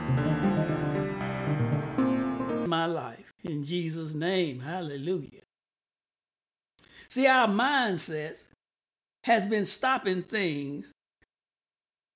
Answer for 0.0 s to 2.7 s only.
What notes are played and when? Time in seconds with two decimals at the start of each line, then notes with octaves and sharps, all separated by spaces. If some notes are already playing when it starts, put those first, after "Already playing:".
Already playing: D#2 F3
0.08 C3
0.17 D3
0.26 D#3
0.43 F3 G3
0.57 D#3
0.68 C3 D#3
0.82 D3
0.95 G3
1.20 C2
1.46 D3 D#3
1.60 A#2
1.72 D3 A3
1.98 A#2 C4
2.24 A#2
2.40 C4
2.49 A#3 D#4